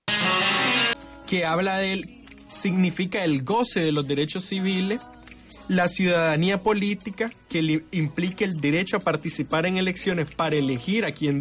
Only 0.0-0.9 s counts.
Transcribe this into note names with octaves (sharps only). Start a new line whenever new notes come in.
G#3
F3
F#3
G3
C#4
C4
B3
A#3